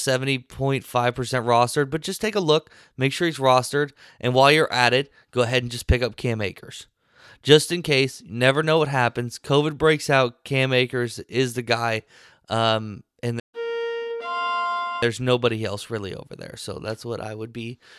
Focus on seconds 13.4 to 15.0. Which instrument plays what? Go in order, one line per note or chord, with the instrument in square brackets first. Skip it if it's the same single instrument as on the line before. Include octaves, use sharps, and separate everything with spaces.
[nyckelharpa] A#4
F5 C6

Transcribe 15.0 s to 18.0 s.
there's nobody else really over there. So that's what I would be